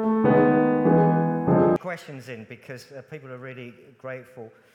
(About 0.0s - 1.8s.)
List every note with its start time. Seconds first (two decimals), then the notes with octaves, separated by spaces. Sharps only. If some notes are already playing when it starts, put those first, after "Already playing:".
Already playing: A3
0.24 D#3 G#3 B3
0.85 E3 G#3 B3
1.46 G2 D3 F3 G#3 C4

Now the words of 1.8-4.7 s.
questions in because uh, people are really grateful?